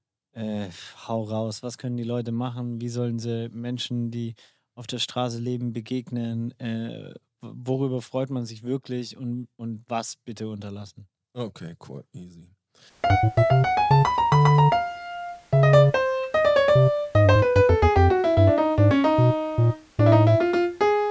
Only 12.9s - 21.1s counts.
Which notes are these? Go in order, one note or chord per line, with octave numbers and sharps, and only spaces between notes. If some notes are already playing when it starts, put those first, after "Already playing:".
F5
G2 F#5
A2
A#2 E5
C3 F5
F#5
G#5
C#3 A5
B5
A#5
D3 B5
B5
A#5
F5
C#3 E5
D#5
D5
C5
D#5
D5
C#5
D5
C3
G#2 D#5
G2 C5
G#2
B4
G2 B4
F2 A4
E2 G#4
F2 G4
F#4
E4
G2 E4
D4
D#4
G#2 D4
C#4
D#4
B2
A#2
A2 D4
E4
D#4
E4
F4
F4
G#4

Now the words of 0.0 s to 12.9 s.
äh, hau raus, was können die Leute machen? Wie sollen sie Menschen, die auf der Straße leben, begegnen? Äh, worüber freut man sich wirklich und, und was bitte unterlassen? Okay, cool, easy.